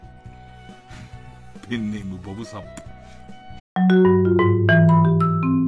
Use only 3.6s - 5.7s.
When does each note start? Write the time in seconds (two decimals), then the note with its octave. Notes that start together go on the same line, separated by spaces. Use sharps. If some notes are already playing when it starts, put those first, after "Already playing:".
3.76 F#3
3.90 F#4
4.05 G2
4.25 F4
4.39 G#2
4.69 E3
4.89 B5
5.05 G4
5.21 E6
5.43 C4